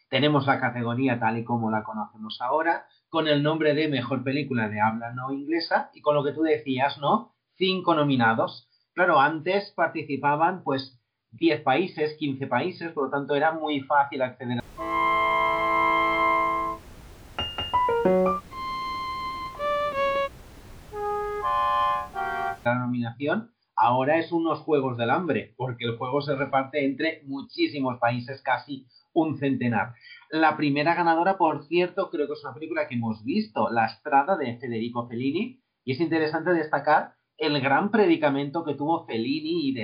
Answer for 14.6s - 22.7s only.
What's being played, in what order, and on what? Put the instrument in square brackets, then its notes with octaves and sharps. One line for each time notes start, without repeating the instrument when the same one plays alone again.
[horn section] E3 A3 E4 C6
[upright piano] F7
F7
B5
A#4
F#3
D6
[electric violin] C6
D5
C#5
[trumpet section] G#4
D5 F#5 G#5 C6
A#3 F#4 G4 F5 G5